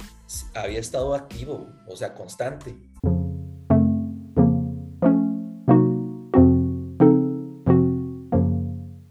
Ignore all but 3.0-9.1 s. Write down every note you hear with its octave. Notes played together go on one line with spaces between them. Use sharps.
F2 C#3 F3
F#2 C#3 A3 C4
F2 C#3 F3 A#3
F3 A3 C#4
C3 F#3 A#3 D#4 F#4
F2 C3 F3 C4 F#4
C#3 F3 C4 D#4 A4
F2 C3 F3 C4 F#4
F#2 C#3 F3 A#3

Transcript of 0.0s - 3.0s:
había estado activo, o sea, constante.